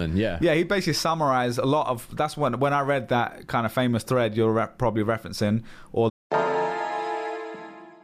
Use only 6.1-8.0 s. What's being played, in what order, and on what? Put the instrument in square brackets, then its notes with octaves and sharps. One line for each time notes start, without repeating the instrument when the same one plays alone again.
[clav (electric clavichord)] D2 F3 [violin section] E4 F4 [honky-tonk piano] A4 D#5 A#5 [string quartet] G#5